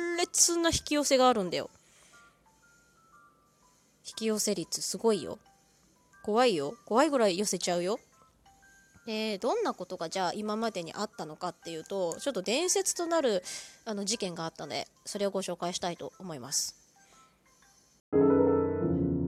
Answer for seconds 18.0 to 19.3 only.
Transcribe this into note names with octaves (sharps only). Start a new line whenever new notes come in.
F#2 D#3 G#4
A4
B4
A#4
A4
E2 C#3 F3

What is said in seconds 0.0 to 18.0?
烈な引き寄せがあるんだよ。引き寄せ率すごいよ。怖いよ。怖いぐらい寄せちゃうよ。で、どんなことがじゃあ今までにあったのかっていうと、ちょっと伝説となるあの事件があったので、それをご紹介したいと思います。